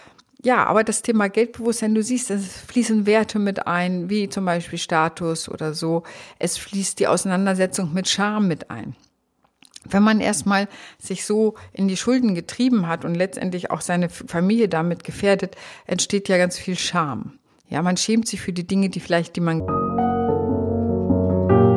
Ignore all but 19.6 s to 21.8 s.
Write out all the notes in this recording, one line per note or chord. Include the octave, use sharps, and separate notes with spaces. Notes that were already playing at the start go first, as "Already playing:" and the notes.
Already playing: F#2
F#1 D#6
A#3
F#5
A#3
F#1 A4
F#2
A#3
F#3
F#2
F#3
A#2 G4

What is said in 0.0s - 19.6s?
Ja, aber das Thema Geldbewusstsein, du siehst, es fließen Werte mit ein, wie zum Beispiel Status oder so. Es fließt die Auseinandersetzung mit Scham mit ein. Wenn man erstmal sich so in die Schulden getrieben hat und letztendlich auch seine Familie damit gefährdet, entsteht ja ganz viel Scham. Ja, man schämt sich für die Dinge, die vielleicht, die man